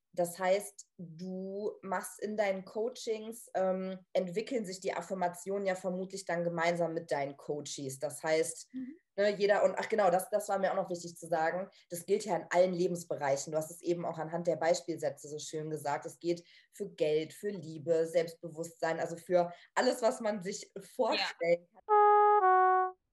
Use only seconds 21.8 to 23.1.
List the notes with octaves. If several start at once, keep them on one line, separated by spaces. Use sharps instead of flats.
G#4
F#4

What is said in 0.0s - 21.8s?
das heißt, du machst in deinen Coachings, ähm, entwickeln sich die Affirmationen ja vermutlich dann gemeinsam mit deinen Coaches. Das heißt, mhm. ne, jeder, und ach genau, das, das war mir auch noch wichtig zu sagen, das gilt ja in allen Lebensbereichen. Du hast es eben auch anhand der Beispielsätze so schön gesagt. Es geht für Geld, für Liebe, Selbstbewusstsein, also für alles, was man sich vorstellen ja.